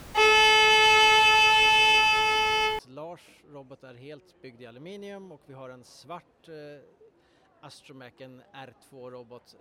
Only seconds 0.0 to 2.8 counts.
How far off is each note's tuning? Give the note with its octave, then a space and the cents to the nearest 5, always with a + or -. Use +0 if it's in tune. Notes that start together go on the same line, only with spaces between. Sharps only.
A4 -25